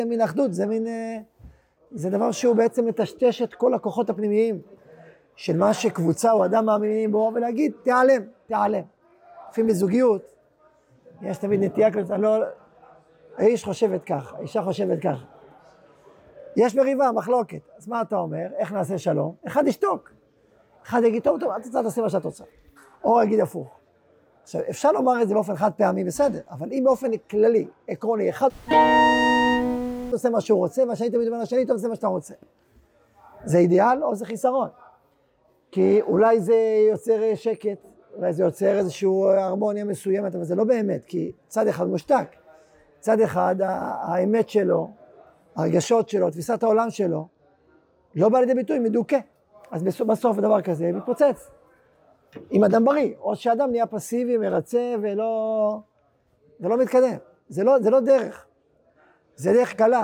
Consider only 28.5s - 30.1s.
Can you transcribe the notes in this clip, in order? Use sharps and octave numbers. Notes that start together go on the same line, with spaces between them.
B3 D#4 A#4 A#5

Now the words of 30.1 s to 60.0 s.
עושה מה שהוא רוצה, והשני תמיד אומר לשני, טוב, תעשה מה שאתה רוצה. זה אידיאל או זה חיסרון? כי אולי זה יוצר שקט, אולי זה יוצר איזושהי הרמוניה מסוימת, אבל זה לא באמת, כי צד אחד מושתק. צד אחד, האמת שלו, הרגשות שלו, תפיסת העולם שלו, לא בא לידי ביטוי, מדוכא. אז בסוף דבר כזה מתפוצץ. עם אדם בריא, או שאדם נהיה פסיבי, מרצה ולא, ולא מתקדם. זה לא, זה לא דרך. זה דרך קלה,